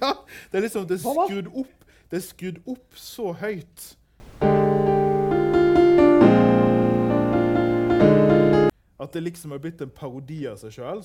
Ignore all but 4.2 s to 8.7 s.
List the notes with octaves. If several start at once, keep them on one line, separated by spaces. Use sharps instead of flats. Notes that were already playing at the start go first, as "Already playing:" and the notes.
D3 G#3 G4
G4
F4
F4
F4
D4
A#2 F3 G#3 C4
D4
F4
F4
F4
D3 G#3 D#4
F4
G#4